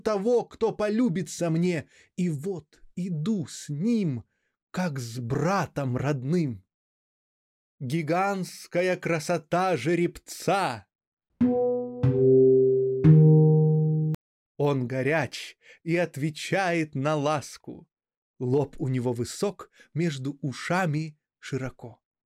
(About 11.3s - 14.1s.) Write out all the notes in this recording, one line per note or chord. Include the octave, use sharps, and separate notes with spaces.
B3
C3
D#3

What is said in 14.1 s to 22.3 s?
Он горяч и отвечает на ласку. Лоб у него высок, между ушами широко.